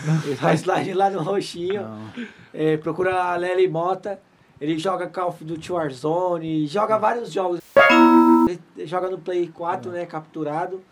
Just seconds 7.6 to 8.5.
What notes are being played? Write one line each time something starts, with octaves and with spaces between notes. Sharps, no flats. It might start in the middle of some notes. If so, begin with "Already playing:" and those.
C#5 D#5 F5
B3 E4 A#5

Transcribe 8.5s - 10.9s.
Ele joga no Play 4, né? Capturado.